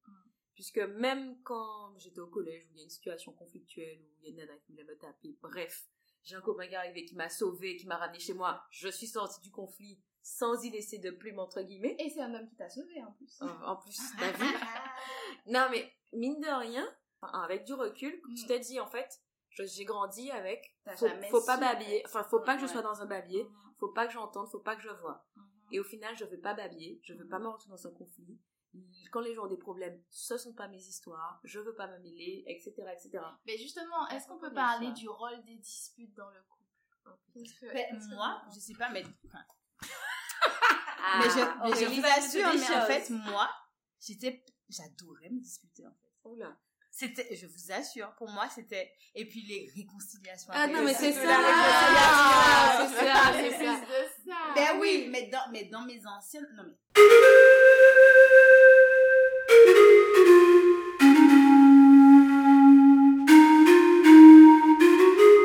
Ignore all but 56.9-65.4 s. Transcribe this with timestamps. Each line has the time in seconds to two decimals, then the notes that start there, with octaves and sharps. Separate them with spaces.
56.96 G#4
57.09 A#4
57.22 C5
59.49 A#4
59.66 F#4
59.75 G#4
60.15 F#4
60.25 F4
61.00 C#4
61.15 D#4
61.28 C#4
63.28 D#4
63.66 F4
64.03 D#4
64.80 F4
64.98 F#4
65.17 G#4